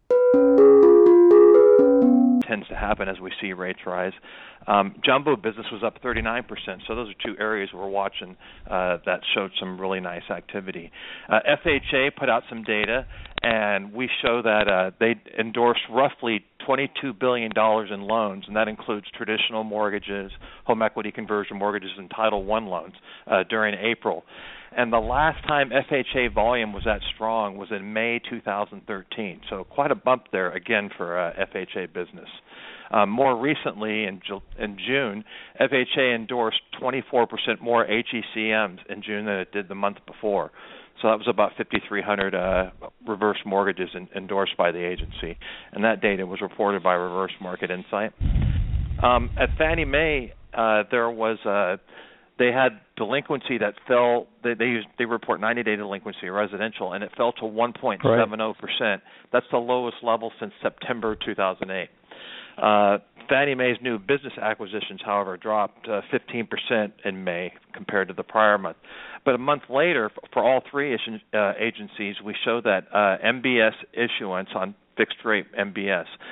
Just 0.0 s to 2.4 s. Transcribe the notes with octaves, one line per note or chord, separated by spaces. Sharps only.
B4
C#4
G#4
F4
F4
G#4
B4
C#4
B3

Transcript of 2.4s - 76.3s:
tends to happen as we see rates rise. Um, jumbo business was up 39%. So those are two areas we're watching uh, that showed some really nice activity. Uh, FHA put out some data, and we show that uh, they endorsed roughly $22 billion in loans, and that includes traditional mortgages, home equity conversion mortgages, and Title I loans uh, during April. And the last time FHA volume was that strong was in May 2013. So quite a bump there again for uh, FHA business. Um, more recently, in, in June, FHA endorsed 24% more HECMs in June than it did the month before. So that was about 5,300 uh, reverse mortgages in, endorsed by the agency, and that data was reported by Reverse Market Insight. Um, at Fannie Mae, uh, there was uh, they had delinquency that fell. They they, used, they report 90-day delinquency residential, and it fell to 1.70 percent. That's the lowest level since September 2008. Uh, Fannie Mae's new business acquisitions, however, dropped uh, 15% in May compared to the prior month. But a month later, for all three uh, agencies, we show that uh, MBS issuance on fixed rate MBS